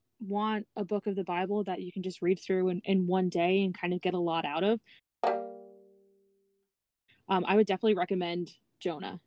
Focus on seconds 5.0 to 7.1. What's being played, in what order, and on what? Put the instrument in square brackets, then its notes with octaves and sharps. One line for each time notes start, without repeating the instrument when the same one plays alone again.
[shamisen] G3 A#3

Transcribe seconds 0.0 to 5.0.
want a book of the Bible that you can just read through in, in one day and kind of get a lot out of,